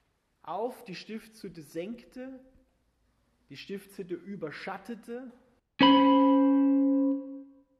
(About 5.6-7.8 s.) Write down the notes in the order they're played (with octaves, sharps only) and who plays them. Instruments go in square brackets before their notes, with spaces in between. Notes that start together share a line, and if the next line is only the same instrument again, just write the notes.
[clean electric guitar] C#4 C5 B5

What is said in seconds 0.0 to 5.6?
auf die Stiftshütte senkte, die Stiftshütte überschattete,